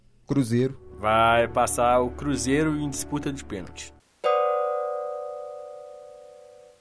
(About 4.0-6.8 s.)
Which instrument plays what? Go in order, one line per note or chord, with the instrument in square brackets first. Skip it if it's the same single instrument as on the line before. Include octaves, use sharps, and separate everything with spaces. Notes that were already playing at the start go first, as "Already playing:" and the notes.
[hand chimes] B4 C5 D5 F#5 D#6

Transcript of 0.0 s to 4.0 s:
Cruzeiro. Vai passar o Cruzeiro em disputa de pênalti.